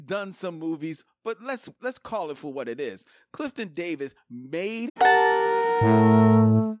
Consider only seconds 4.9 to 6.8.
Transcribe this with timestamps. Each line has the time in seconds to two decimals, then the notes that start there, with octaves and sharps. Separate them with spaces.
5.01 G4 A#4 F#5 A5
5.81 A2 A3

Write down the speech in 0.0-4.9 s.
done some movies, but let's let's call it for what it is. Clifton Davis made